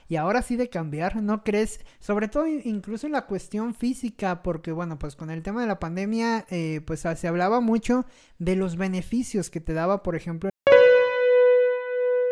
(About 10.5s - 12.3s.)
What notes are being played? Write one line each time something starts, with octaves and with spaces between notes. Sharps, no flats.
C#5
B4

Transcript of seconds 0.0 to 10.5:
y ahora sí de cambiar, ¿no crees? Sobre todo incluso en la cuestión física, porque bueno, pues con el tema de la pandemia, eh, pues se hablaba mucho de los beneficios que te daba, por ejemplo,